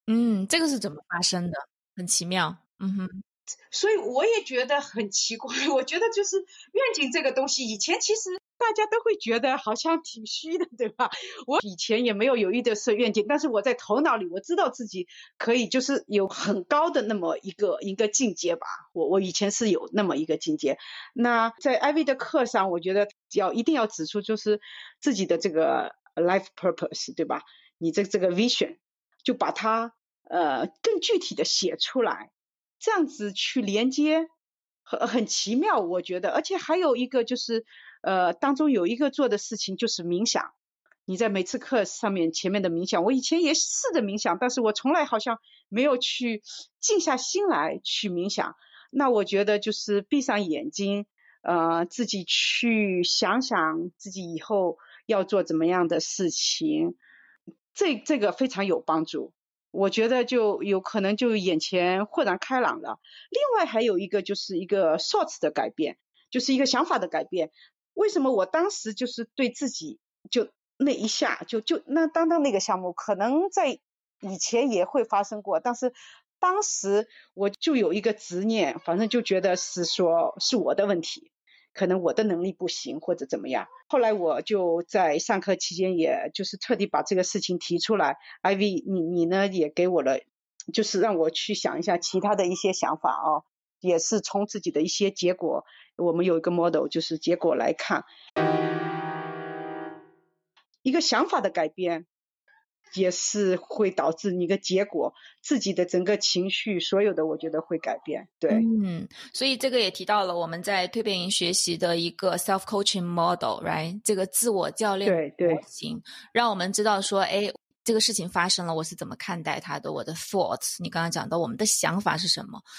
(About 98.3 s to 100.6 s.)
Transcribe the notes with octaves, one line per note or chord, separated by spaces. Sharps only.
D#3 E3 D#4 F#4 G4 D#5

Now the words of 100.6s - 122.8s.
一个想法的改变，也是会导致你的结果，自己的整个情绪，所有的我觉得会改变。对，嗯，所以这个也提到了我们在蜕变营学习的一个 self coaching model，right？这个自我教练模型，让我们知道说，哎。这个事情发生了，我是怎么看待它的？我的 thoughts，你刚刚讲到我们的想法是什么？